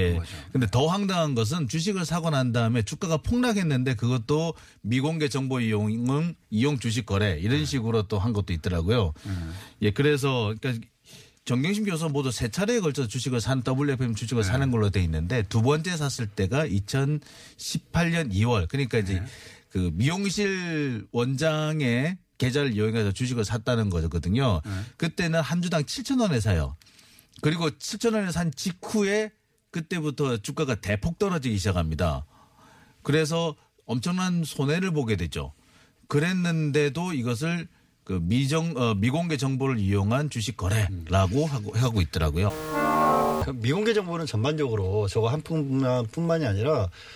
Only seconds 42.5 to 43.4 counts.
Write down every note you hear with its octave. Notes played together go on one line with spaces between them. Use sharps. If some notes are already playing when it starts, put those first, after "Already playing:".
Already playing: D#3
D#2 D4
D4
D3 C4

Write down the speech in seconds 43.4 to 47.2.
그 미공개 정보는 전반적으로 저거 한 푼만 뿐만이 아니라